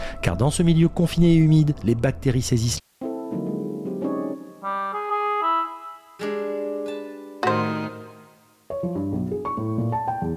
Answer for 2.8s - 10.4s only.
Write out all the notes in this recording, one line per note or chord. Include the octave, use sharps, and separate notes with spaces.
C4 E4 A4
D3 F3 F#3 A#3 D#4
G#3
F#3 C4 G4
C4 C#4 D#4 G#4 C#5 D5
G3
G#4
G#4
E4
G3 G#3 D4
B4 A5
A2 D#3 F#4 C5
C#5
F3
G2
B1
G#4
C#6
A2
A#2
A5
G5
E2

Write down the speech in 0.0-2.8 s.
car dans ce milieu confiné et humide, les bactéries saisissent